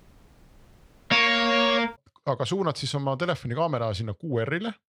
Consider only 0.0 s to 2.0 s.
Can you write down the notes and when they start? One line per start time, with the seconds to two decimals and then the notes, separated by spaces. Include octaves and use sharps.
1.11 A#3 C#5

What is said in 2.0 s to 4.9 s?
aga suunad siis oma telefoni kaamera sinna QR-ile,